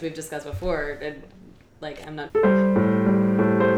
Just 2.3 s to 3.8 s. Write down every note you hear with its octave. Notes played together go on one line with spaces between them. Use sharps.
A4
G3 C5
A2
G3
A2
C5